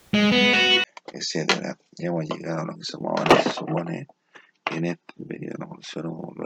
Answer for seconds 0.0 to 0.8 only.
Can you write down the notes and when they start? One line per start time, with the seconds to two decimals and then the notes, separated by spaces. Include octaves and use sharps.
0.14 G#3
0.31 B3
0.53 F#4